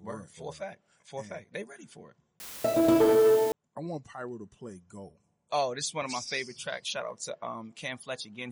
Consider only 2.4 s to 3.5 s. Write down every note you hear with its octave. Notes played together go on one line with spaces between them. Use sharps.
E5
E4
E4
A4